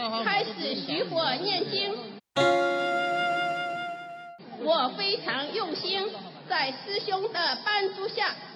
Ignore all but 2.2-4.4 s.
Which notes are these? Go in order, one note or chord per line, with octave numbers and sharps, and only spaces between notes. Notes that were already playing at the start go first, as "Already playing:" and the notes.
C#4 F4 F5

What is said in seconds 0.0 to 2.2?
开始许佛念经。